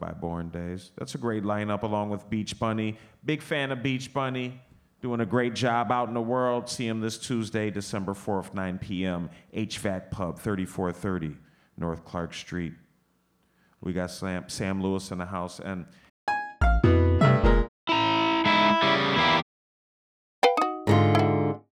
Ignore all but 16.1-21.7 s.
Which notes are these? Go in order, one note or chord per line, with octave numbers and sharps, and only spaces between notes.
G#5
A1 F5 F6
F2 B2 E3 B3
G2 C3 A3 E5
F1 A#2 G#3 A#4
E4 A#5
G#3 D#4 E4 E5
C#3 G3
E2 A#3 E4 G4
B4 F5 G5
D#4 F#4
G#2 D3 F4
E4 F#4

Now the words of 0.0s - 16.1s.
by Born Days. That's a great lineup along with Beach Bunny. Big fan of Beach Bunny. Doing a great job out in the world. See him this Tuesday, December 4th, 9 p.m. HVAC Pub, 3430 North Clark Street. We got Sam, Sam Lewis in the house. And